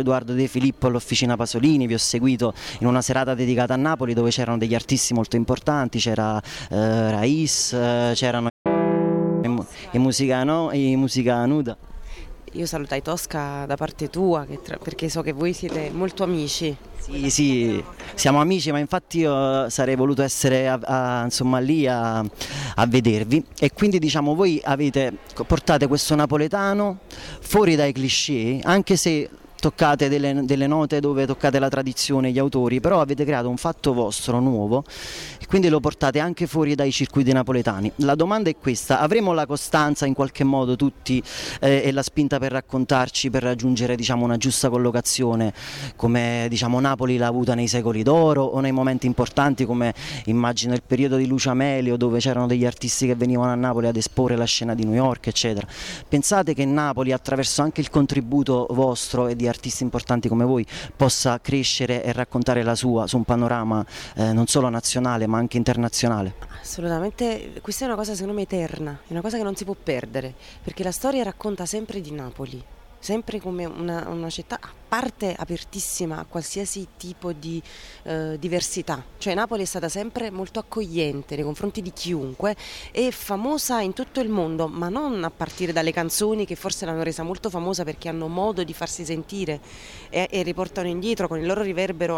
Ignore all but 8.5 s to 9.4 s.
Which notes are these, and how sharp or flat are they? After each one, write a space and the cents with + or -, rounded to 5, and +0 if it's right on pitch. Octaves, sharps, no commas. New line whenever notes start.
E3 +25 G3 +0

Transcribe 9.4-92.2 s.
i, i, musica, no? i musica nuda. Io salutai Tosca da parte tua tra, perché so che voi siete molto amici. Sì, sì, siamo amici, ma infatti io sarei voluto essere a, a, insomma, lì a, a, vedervi e quindi diciamo voi avete, portate questo napoletano fuori dai cliché, anche se toccate delle, delle, note dove toccate la tradizione, gli autori, però avete creato un fatto vostro nuovo e quindi lo portate anche fuori dai circuiti napoletani. La domanda è questa, avremo la costanza in qualche modo tutti eh, e la spinta per raccontarci, per raggiungere diciamo, una giusta collocazione come diciamo, Napoli l'ha avuta nei secoli d'oro o nei momenti importanti come immagino il periodo di Lucia Melio dove c'erano degli artisti che venivano a Napoli ad esporre la scena di New York eccetera. Pensate che Napoli attraverso anche il contributo vostro e di artisti importanti come voi possa crescere e raccontare la sua su un panorama eh, non solo nazionale ma anche internazionale? Assolutamente, questa è una cosa secondo me eterna, è una cosa che non si può perdere, perché la storia racconta sempre di Napoli sempre come una, una, città a parte apertissima a qualsiasi tipo di eh, diversità, cioè Napoli è stata sempre molto accogliente nei confronti di chiunque e famosa in tutto il mondo, ma non a partire dalle canzoni che forse l'hanno resa molto famosa perché hanno modo di farsi sentire e, e riportano indietro con il loro riverbero